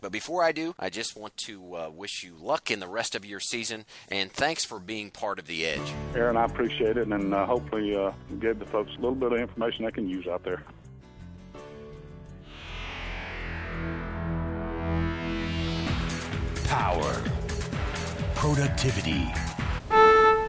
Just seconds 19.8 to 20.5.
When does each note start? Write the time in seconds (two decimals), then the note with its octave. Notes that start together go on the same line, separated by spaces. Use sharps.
19.92 A4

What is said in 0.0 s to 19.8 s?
But before I do, I just want to uh, wish you luck in the rest of your season, and thanks for being part of the Edge. Aaron, I appreciate it, and uh, hopefully uh, give the folks a little bit of information they can use out there. Power, productivity,